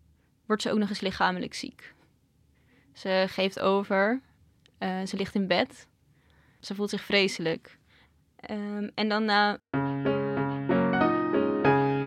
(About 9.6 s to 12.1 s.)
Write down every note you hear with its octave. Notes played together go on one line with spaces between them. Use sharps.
C#3
G#3 C#4
C#3
F#3 A#3 C#4
F#5
A#2 D#4 D#5
G#3 C#4
C#3 G#4 G#5